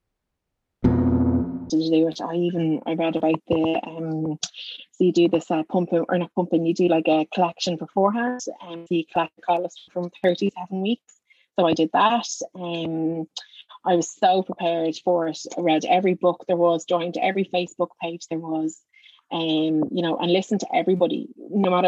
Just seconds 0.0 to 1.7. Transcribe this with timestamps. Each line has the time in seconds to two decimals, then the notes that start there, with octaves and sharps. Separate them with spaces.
0.84 F2 B2